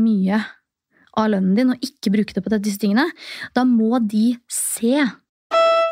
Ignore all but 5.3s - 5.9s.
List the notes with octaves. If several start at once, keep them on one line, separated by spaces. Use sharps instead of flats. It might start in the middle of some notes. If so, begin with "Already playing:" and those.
E5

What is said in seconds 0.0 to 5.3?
mye av lønnen din og ikke bruke det på disse tingene, da må de se